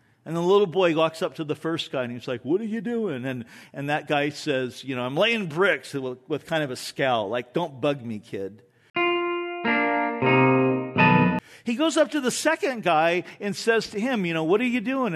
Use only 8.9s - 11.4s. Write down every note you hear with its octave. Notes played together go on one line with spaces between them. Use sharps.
F4
A#3 D4
C3 A#3 D#4
B1 F2 D#3 B4 D#5 A5